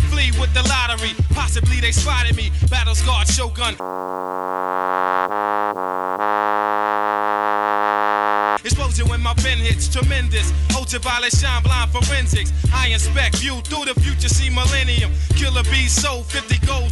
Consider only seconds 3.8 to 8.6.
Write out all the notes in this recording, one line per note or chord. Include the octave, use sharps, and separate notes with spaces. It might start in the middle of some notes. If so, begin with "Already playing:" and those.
Already playing: F#2
G#2
F#2
G#2